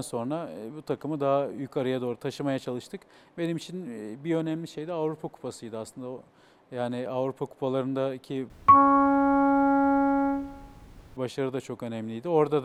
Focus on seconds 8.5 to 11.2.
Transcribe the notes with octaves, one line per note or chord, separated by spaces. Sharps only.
C#4 C#6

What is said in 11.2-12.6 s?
başarı da çok önemliydi. Orada